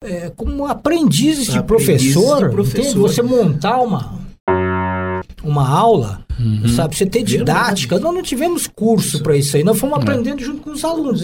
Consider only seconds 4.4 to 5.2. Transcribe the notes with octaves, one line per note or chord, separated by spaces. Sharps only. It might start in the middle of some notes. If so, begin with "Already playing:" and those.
F#2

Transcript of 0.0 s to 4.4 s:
como aprendizes de aprendizes professor, de professor. Entende? Você montar uma